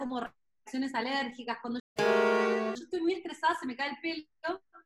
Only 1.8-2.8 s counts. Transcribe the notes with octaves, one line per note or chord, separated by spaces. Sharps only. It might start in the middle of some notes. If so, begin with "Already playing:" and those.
G#3 A3 F#4 G4 A#4